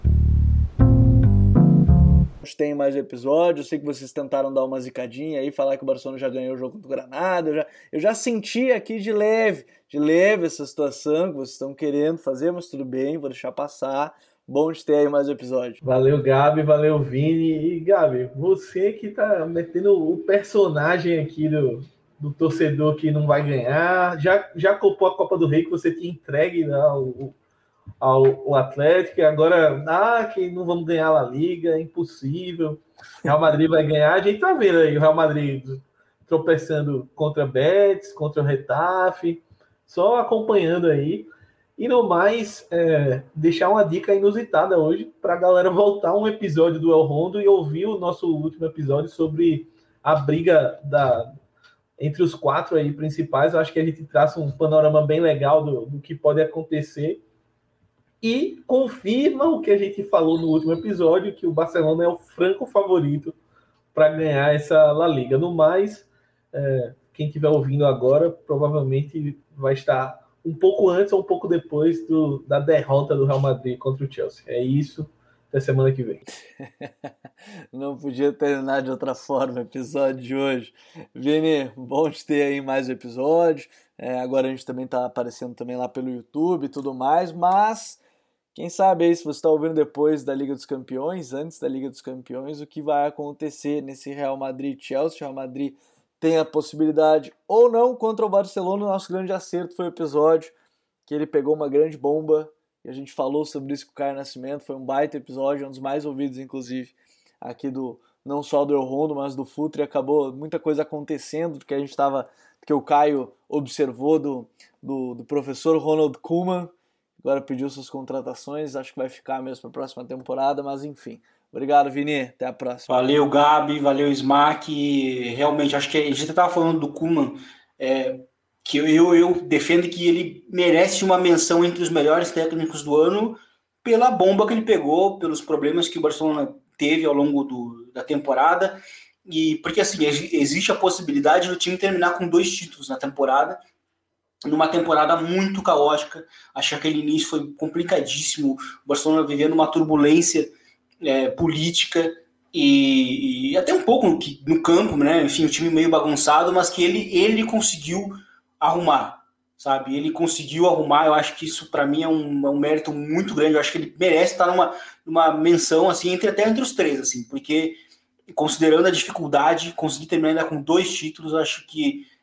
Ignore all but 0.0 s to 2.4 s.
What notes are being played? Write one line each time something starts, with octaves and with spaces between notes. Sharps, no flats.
D1
D#1 G#1 A#2 C4
G1 G2
D3 F3 A3 B3
D#1 C#2 C#3 F3